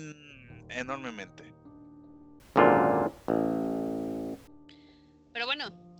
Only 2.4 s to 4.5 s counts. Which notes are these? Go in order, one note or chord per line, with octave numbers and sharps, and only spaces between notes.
G#1 F#2 A#2 D3 F4
A1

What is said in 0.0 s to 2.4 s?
enormemente.